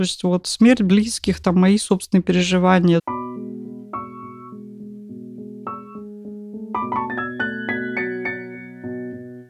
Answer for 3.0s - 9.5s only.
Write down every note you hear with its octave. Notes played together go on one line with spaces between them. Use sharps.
B2 B5 D6
G#3
G#3
B2 C#6 E6
B2
G#3
G#3
B2
G#3
G#3 C#6 E6
G#3
G#3
A3
B5 D6
B2
B5
A5 C#6
B2 A6
E6 G#6
A3 F#6 A6
B2 G#6 B6
F#3 A6 C#7
B2 A6 C#7
F#3
B2
B2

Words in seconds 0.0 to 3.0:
есть вот смерть близких, там, мои собственные переживания,